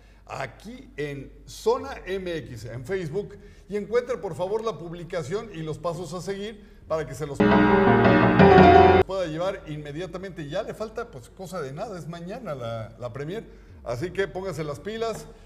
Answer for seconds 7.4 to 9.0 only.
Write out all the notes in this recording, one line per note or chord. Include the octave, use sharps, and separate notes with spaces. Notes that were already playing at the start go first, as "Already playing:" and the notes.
Already playing: B1 G#3
B1
G3
A#2
B1
B1
F2 G4
F#4
F2
F4
G3 F#4